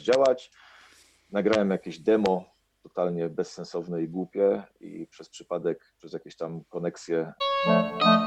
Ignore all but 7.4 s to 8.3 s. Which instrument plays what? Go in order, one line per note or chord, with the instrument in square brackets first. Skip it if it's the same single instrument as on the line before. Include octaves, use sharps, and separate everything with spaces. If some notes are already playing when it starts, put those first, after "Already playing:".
Already playing: [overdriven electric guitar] C#5
[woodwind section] D3 F3 A3
[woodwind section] D3 F3 A3 [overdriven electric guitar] D#5